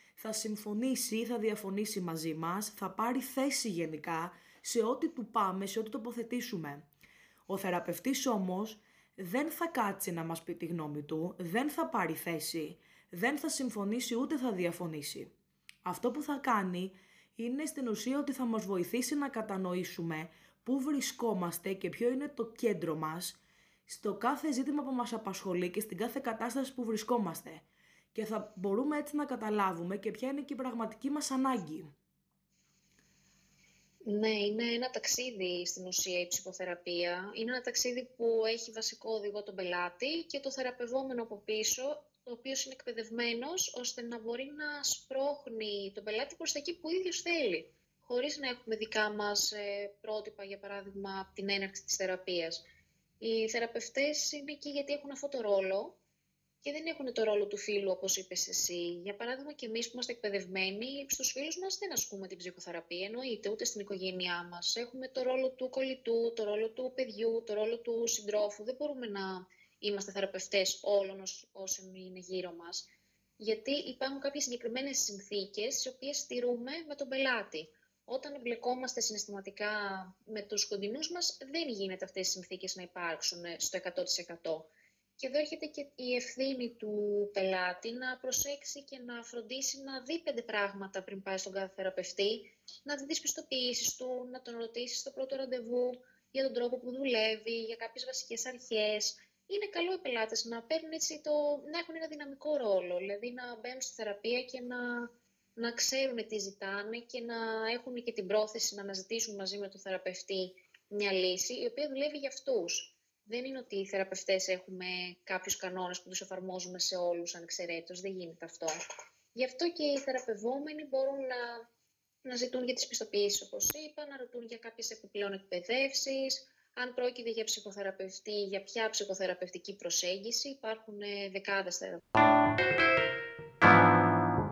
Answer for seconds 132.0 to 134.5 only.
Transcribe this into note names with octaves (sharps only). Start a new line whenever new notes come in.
A2 D4
F#4 C5
E4 C5
A#4
G#2 E3 F3 B3 D4 E4